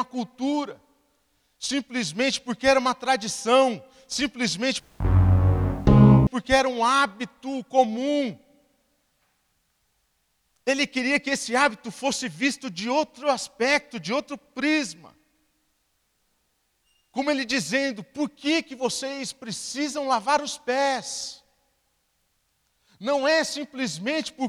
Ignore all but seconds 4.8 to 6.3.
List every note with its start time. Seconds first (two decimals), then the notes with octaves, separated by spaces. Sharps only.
5.00 G1 F#2
5.87 C2 G#3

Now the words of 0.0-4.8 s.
cultura, simplesmente porque era uma tradição, simplesmente